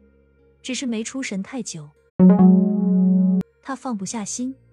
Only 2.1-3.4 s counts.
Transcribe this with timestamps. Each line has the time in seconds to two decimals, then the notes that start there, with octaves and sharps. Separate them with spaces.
2.20 F#3
2.29 G#3
2.39 F#3